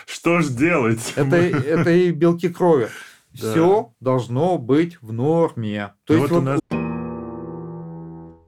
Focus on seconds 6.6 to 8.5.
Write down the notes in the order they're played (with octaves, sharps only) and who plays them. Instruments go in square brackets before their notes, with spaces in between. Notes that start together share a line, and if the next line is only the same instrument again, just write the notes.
[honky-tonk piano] E2 G4 D#7 [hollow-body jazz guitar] A#2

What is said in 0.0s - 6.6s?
Что ж делать? Это, это и белки крови. Да. Все должно быть в норме. То ну есть вот, вот нас...